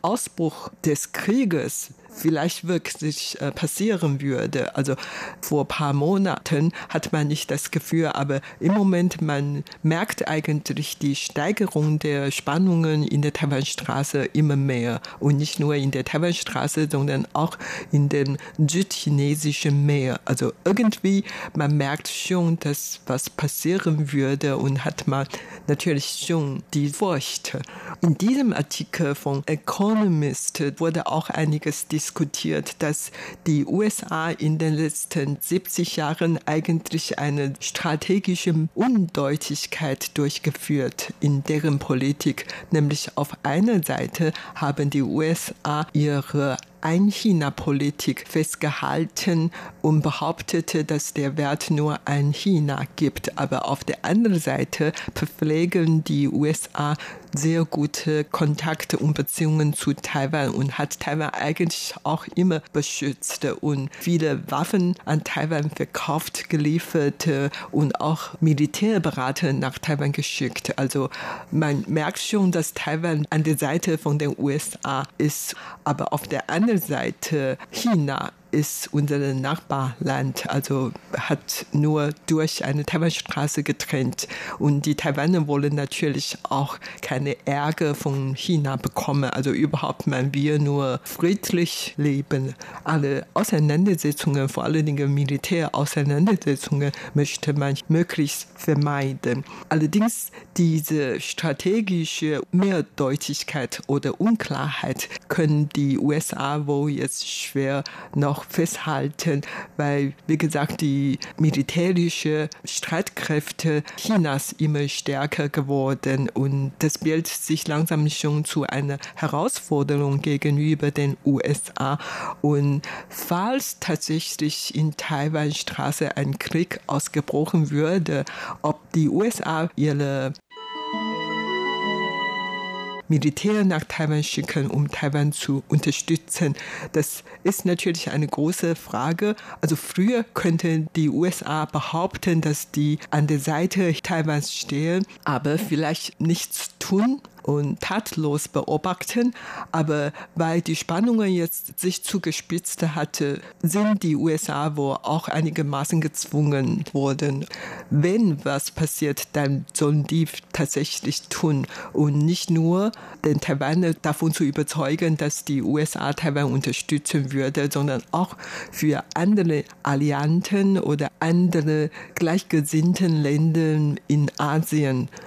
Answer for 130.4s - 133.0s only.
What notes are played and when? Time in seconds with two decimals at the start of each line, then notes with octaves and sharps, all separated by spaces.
130.57 A4 B5
130.75 D#4
130.93 A3
131.12 E3
131.30 A4
131.47 F#4
131.65 C#4
131.83 G#3
132.02 F#3
132.19 G#4
132.37 C#4
132.55 F#3
132.74 G#4